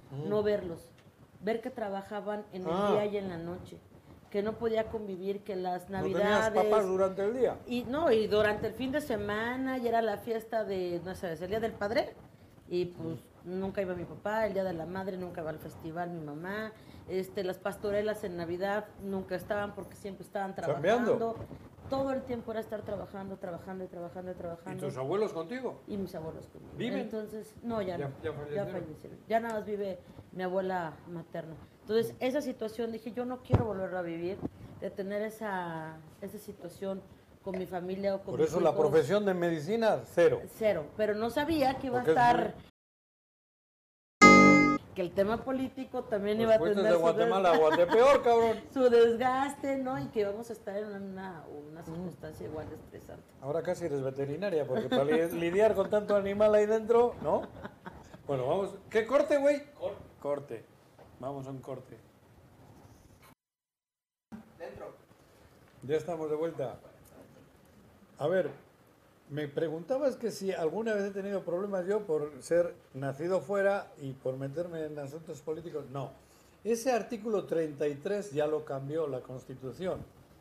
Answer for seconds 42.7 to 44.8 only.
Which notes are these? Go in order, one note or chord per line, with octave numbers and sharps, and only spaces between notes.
G1 G#4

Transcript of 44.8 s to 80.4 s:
que el tema político también Pues iba a tener de su Guatemala a desgaste- Guatepeor, cabrón. su desgaste, ¿no? Y que vamos a estar en una, una circunstancia igual de estresante. Ahora casi eres veterinaria, porque para li- lidiar con tanto animal ahí dentro, ¿no? Bueno, vamos. ¿Qué corte, güey? Corte. Vamos a un corte. Dentro. Ya estamos de vuelta. A ver, me preguntabas que si alguna vez he tenido problemas yo por ser nacido fuera y por meterme en asuntos políticos. No. Ese artículo 33 ya lo cambió la Constitución.